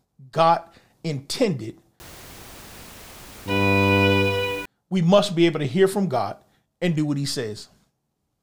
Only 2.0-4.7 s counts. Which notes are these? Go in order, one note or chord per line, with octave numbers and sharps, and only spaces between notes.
G2 B4